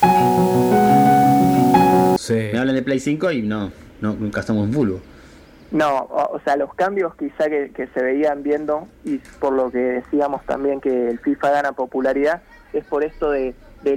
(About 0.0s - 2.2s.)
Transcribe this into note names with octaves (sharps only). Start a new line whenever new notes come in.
F#3 G#5
B2
F#3
B2
G#3 F#5
C#3 F#5
G#3 F#5
C#3
F#3
B2
F#3 G#5
F#3